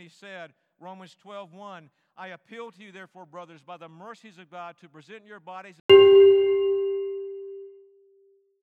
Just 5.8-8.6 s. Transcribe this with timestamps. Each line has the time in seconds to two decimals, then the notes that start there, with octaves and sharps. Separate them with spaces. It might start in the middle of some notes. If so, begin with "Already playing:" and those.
5.89 G4 F7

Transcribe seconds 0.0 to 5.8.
he said, Romans 12, 1, I appeal to you, therefore, brothers, by the mercies of God, to present your bodies